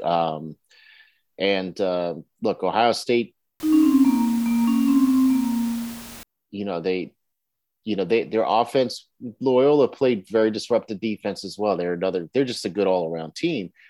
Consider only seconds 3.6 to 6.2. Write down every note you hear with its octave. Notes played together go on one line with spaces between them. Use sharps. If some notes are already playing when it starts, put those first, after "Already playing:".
D#4
C#4
C4
A#3
A#3
C#4
C4
C4
A#3